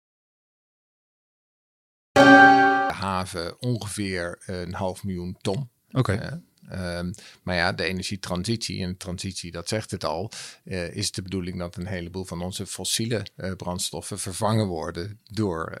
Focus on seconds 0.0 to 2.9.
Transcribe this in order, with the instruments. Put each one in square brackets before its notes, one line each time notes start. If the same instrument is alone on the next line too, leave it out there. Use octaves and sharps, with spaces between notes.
[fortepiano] C#4 [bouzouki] G4 C#5 G5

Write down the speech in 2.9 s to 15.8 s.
haven ongeveer een half miljoen ton. Oké. Okay. Ehm, maar ja, de energietransitie, en transitie, dat zegt het al, uh, is de bedoeling dat een heleboel van onze fossiele uh, brandstoffen vervangen worden door